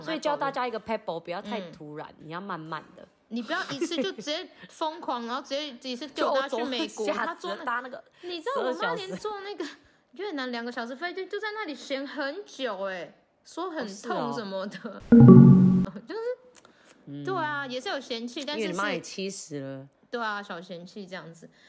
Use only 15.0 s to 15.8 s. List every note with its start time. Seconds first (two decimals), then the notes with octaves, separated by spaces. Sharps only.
15.12 A#3
15.20 C3
15.28 F#3
15.37 C#3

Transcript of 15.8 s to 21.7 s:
就是，对啊，也是有嫌弃，但是你妈也七十了，对啊，小嫌弃这样子，